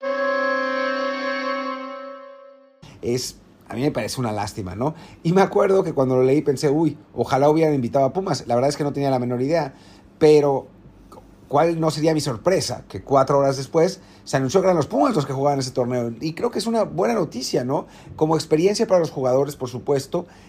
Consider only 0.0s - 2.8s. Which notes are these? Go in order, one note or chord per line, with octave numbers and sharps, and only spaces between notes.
C4 C#5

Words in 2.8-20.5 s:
es a mí me parece una lástima, ¿no? Y me acuerdo que cuando lo leí pensé, uy, ojalá hubieran invitado a Pumas. La verdad es que no tenía la menor idea, pero ¿cuál no sería mi sorpresa? Que cuatro horas después se anunció que eran los Pumas los que jugaban ese torneo. Y creo que es una buena noticia, ¿no? Como experiencia para los jugadores, por supuesto,